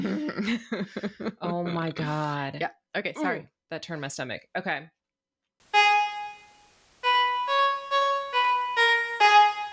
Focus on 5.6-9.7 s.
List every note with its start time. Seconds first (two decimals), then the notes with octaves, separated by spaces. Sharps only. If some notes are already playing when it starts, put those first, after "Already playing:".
5.74 G#4
7.04 B4
7.48 C#5
7.91 C#5
8.33 B4
8.77 A#4
9.20 G#4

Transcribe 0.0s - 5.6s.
oh oh my god. Yeah. okay sorry Ooh, that turned my stomach. Okay.